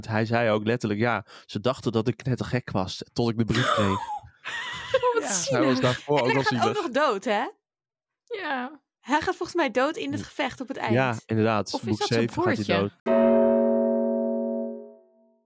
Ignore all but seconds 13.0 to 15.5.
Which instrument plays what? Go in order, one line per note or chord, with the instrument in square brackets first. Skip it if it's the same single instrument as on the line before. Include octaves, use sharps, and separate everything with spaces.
[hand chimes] A#3 F#4 G#4 C#5 E5 A#5